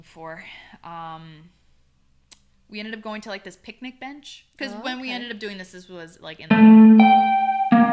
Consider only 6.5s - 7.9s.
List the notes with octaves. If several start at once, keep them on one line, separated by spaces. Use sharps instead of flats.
A3
G5
A#3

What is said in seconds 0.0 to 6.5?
for um we ended up going to like this picnic bench because Oh, when we ended up doing this this was like in